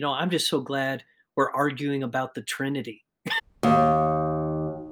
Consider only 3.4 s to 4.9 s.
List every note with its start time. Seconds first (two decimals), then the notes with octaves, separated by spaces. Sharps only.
3.63 D#2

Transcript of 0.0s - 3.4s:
know, I'm just so glad we're arguing about the Trinity